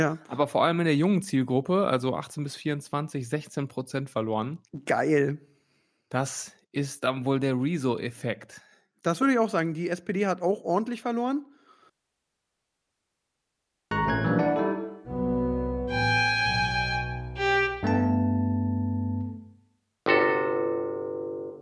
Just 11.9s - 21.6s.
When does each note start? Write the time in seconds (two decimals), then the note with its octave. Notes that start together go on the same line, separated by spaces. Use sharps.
13.91 G#1 G#3 A#5 C#6 F#6 A#6
14.05 A1 A#2 A3 C#4 F#6 G#6
14.24 E3 F3 G3 A#3 D4
14.39 D4 E4 D5 F#5
14.56 G3 D#4 E4 A4
15.06 C2 F#3 B3
15.90 A1 G5 G#5
16.44 B1
17.37 G4
17.83 G2 A3 B3 A5
20.06 G1 C3 F#4 A4